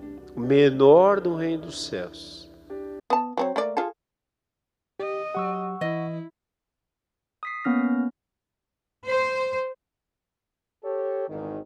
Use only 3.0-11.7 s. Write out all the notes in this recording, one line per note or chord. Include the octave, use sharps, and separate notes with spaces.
B3 A5
F#3 C4 C#5
A3 A#3 D5
F4 G#4 A4
G4 D#5
F#3 G4 F#5 C#6 E6
E3 E4 D#5
D#6 B6 C7
A#3 B3 C#4 F6 A#6
C5
G4 A4 C#5
G#1 E2 G#2 D#3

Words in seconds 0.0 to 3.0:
O menor do reino dos céus